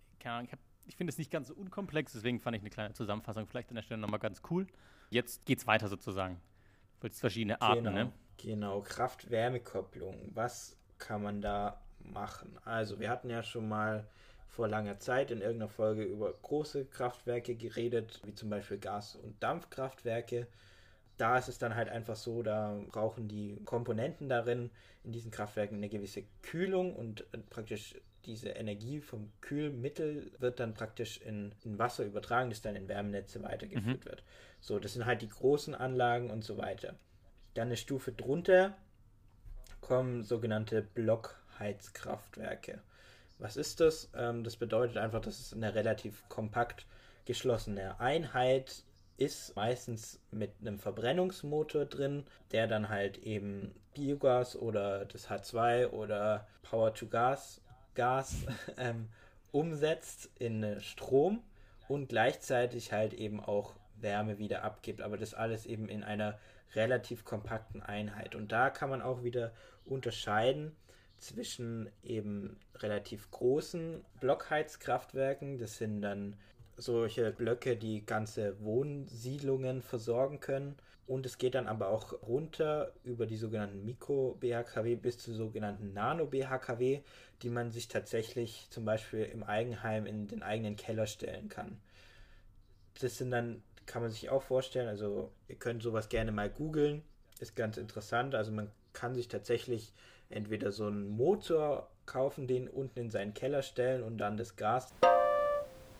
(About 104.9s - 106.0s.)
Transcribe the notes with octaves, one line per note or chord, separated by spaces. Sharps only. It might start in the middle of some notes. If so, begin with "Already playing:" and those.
C5 D5 F5 A#5 D#6